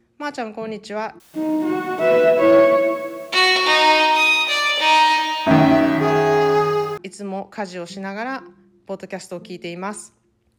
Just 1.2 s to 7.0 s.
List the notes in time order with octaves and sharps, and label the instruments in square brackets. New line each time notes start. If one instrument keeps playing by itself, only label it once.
[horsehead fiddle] D#4
F#4
B4 E5
E4 C#5
[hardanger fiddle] F#4
D#4
D#6
D5
D#4
[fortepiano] F#2 D#3 [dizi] E5
[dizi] G#4